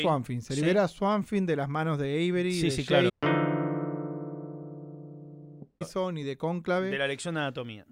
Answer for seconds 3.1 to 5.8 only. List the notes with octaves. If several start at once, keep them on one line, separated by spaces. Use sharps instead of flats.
D3 E3 F3 D#4